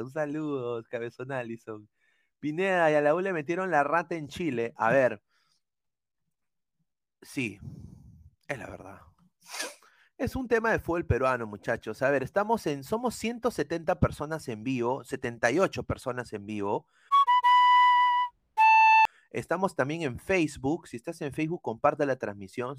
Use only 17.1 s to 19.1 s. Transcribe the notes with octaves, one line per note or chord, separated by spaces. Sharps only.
C#6
B5
B5
A5